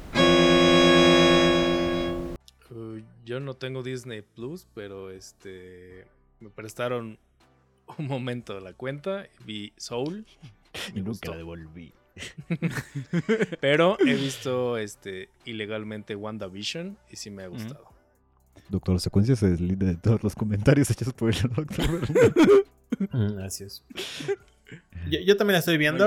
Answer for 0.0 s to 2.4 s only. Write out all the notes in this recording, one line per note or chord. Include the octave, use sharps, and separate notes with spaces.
F2 E3 C#5